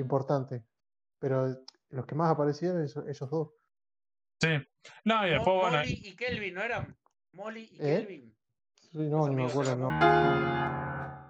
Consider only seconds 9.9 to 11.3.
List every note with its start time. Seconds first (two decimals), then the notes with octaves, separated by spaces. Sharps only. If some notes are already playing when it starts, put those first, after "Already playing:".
Already playing: D#2 D#3
10.01 F4 G#4
10.20 F1 D#2 C#3